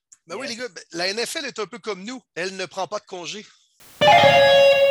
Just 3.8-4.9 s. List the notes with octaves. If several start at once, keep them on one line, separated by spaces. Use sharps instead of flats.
D5
G#5
F5
D#5
C#5